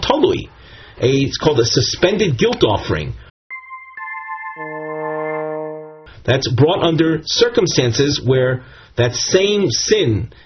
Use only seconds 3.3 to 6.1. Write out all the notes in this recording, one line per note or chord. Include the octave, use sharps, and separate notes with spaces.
C6
A5 C6
D#3